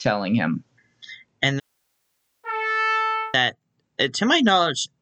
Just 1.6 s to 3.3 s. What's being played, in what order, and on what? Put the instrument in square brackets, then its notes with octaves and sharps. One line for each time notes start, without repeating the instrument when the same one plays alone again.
[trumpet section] A4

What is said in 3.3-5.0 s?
that, uh, to my knowledge,